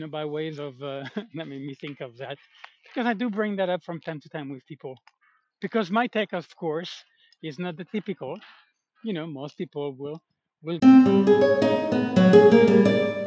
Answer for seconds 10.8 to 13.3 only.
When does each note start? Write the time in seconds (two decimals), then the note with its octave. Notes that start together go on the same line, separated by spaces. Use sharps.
10.82 C4
11.06 G3
11.27 G#4
11.41 C#5
11.62 D#4
11.92 B3
12.16 F#3
12.33 G#4
12.51 A#3
12.67 G3
12.85 D5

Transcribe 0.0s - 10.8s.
know by ways of uh, that made me think of that because I do bring that up from time to time with people because my take, of course, is not the typical. You know, most people will will